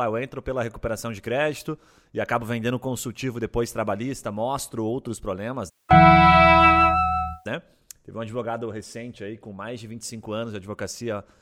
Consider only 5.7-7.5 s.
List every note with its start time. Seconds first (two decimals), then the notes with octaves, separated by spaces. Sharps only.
5.91 D#1 D#3 F3 E4 F#5 E6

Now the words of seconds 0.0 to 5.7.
ah, eu entro pela recuperação de crédito e acabo vendendo consultivo depois trabalhista, mostro outros problemas,